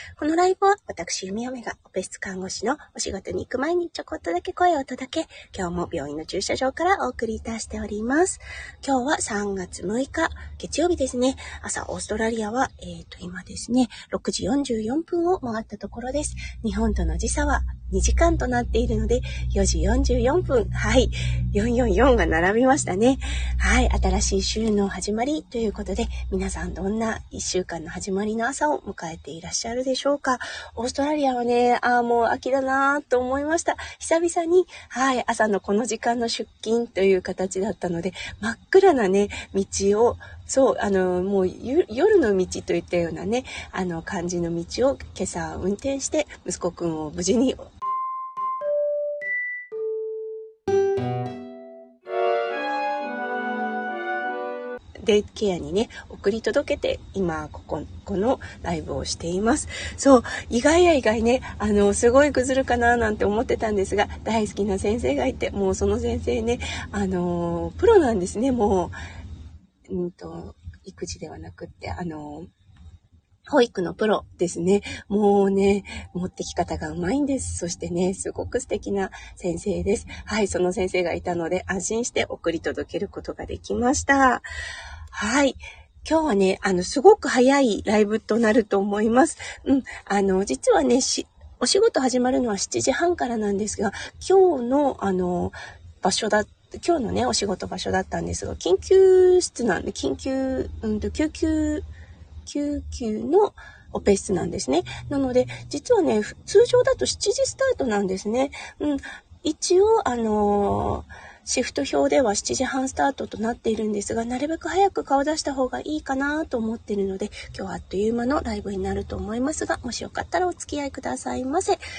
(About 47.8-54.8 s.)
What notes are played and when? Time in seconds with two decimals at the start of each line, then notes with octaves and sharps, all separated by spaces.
47.82 C6
48.37 C6
48.61 D5
49.21 B6
49.72 A4
50.68 G4
50.97 B2
51.26 E5
52.06 F#4 A#4 C#5 D5 E5 F5
52.54 D4 C5 C#5 G#5
52.99 A3 B3 D4 G4 F#5
53.89 F4 D5 F#5
54.21 B3 D4 F#4 B4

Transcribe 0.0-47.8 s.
このライブは、私、ゆみおめが、オペ室看護師のお仕事に行く前にちょこっとだけ声を届け、今日も病院の駐車場からお送りいたしております。今日は3月6日、月曜日ですね。朝、オーストラリアは、えっ、と、今ですね、6時44分を回ったところです。日本との時差は2時間となっているので、4時44分、はい、444が並びましたね。はい、新しい週の始まりということで、皆さんどんな1週間の始まりの朝を迎えていらっしゃるでしょうか。オーストラリアはね、ああ、もう秋だなと思いました。久々に、はい、朝のこの時間の出勤という形だったので、真っ暗なね、道を、そう、あの、もう夜の道といったようなね、あの感じの道を今朝運転して、息子くんを無事に